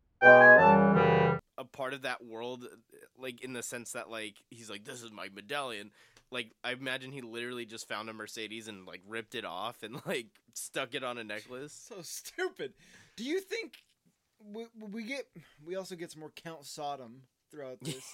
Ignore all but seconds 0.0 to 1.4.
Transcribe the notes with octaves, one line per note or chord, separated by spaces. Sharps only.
B2 G#3 B3 G5
G#5
F#2 C#3 E3 G3 A5
F#2 C#3 E3 G3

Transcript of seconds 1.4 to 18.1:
a part of that world, like in the sense that like he's like, "This is my medallion." Like I imagine he literally just found a Mercedes and like ripped it off and like stuck it on a necklace. so stupid. Do you think we, we get? We also get some more Count Sodom throughout this.